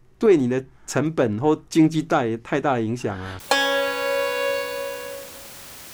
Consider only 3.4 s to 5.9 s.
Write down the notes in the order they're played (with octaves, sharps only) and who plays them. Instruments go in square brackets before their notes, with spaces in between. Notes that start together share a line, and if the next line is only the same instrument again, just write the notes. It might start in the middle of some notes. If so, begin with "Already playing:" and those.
[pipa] C#4 [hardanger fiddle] B4 C#5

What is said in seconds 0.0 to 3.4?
对你的。成本或经济带太大的影响啊！